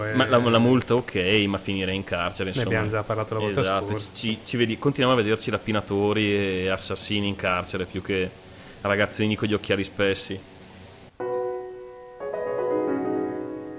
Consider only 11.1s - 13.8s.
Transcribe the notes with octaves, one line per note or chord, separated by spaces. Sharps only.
F#4 B4
G#4 C#5
B4 D#5
G#4 C#5
F#4 B4
D#4 G#4
C#4 F#4
D#4 G#4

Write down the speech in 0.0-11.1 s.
eh. Ma la, la multa ok, ma finire in carcere, Ne insomma. abbiamo già parlato la volta esatto, scorsa. Ci, ci vedi, continuiamo a vederci rapinatori e assassini in carcere più che ragazzini con gli occhiali spessi.